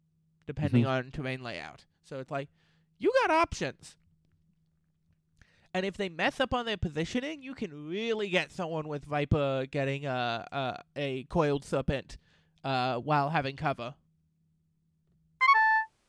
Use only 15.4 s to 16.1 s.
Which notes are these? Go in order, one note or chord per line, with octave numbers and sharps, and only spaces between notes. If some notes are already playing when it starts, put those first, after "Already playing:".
C6
C#6
A5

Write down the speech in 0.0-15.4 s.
depending on terrain layout. So it's like you got options. And if they mess up on their positioning, you can really get someone with Viper getting a a, a coiled serpent uh, while having cover.